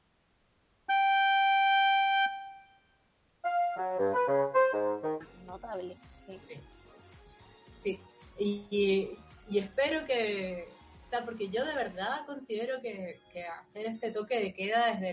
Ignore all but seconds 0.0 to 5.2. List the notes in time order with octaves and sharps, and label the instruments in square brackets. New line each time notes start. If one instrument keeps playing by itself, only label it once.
[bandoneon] G5 G6
[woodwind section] F5
F#3
G2
B4
C#3
C5
G#2
D#3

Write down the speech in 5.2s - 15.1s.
Notable. sí. Sí. Sí. Y, y- y espero que, o sea, porque yo de verdad considero que, que hacer este toque de queda desde